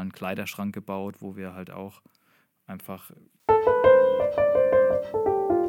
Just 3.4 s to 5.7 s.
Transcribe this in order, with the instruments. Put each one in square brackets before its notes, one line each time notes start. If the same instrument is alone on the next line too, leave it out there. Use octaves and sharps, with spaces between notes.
[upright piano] A4
B4
C5
D5
D5
C5
C5
D5
A4
G4
F4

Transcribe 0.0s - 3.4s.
einen Kleiderschrank gebaut, wo wir halt auch einfach